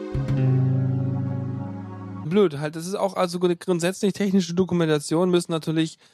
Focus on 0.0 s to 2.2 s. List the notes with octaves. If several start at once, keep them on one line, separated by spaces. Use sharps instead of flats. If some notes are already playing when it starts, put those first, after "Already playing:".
Already playing: G#3 D#4 F#4 C5
C#3
C#3
G#2 C3 F#3 C#4